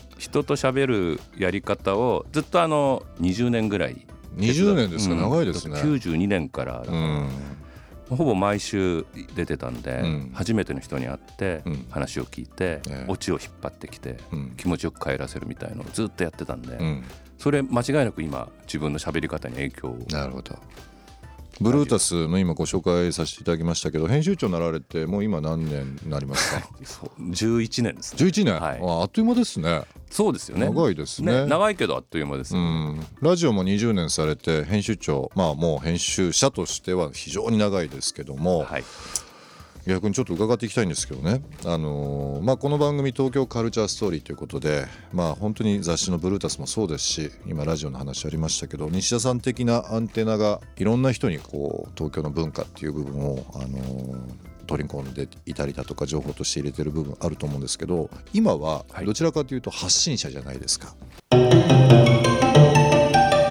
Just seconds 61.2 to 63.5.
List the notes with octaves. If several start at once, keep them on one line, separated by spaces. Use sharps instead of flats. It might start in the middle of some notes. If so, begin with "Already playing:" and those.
B2
E3
C3
A#2
C#6
C5
C4
D3
A5
D4
G5
D5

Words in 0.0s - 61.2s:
人と喋るやり方をずっとあの20年ぐらい20年ですか、うん、長いですね。92年からうん。ほぼ毎週出てたんで、うん、初めての人に会って話を聞いて、うん、オチを引っ張ってきて、うん、気持ちよく帰らせるみたいのをずっとやってたんで、それ間違いなく今自分の喋り方に影響をなるほどブルータスの今ご紹介させていただきましたけど編集長になられてもう今何年になりますか？11年ですね。11年、はい、あっという間ですね。そうですよね。長いですね、ね、長いけどあっという間です、ね、うん。ラジオも20年されて編集長まあもう編集者としては非常に長いですけども、はい 逆にちょっと伺っていきたいんですけどね、あのー、まあ、この番組「東京カルチャーストーリー」ということで、まあ、本当に雑誌の「ブルータス」もそうですし今ラジオの話ありましたけど西田さん的なアンテナがいろんな人にこう東京の文化っていう部分を、あのー取り込んでいたりだとか情報として入れてる部分あると思うんですけど今はどちらかというと発信者じゃないですか、